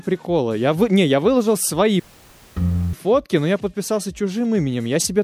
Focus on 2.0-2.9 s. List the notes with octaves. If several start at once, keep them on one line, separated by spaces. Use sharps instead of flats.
F2